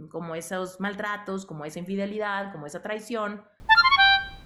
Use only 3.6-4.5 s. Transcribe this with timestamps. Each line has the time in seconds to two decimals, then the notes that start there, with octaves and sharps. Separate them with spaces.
3.69 A5
3.76 F6
3.83 C6
3.91 C#6
3.98 G5